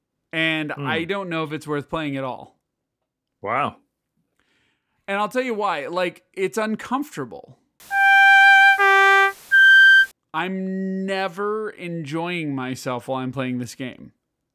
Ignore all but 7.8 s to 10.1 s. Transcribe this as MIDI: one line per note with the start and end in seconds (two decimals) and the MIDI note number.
7.93 8.74 79
8.80 9.27 67
9.54 10.01 91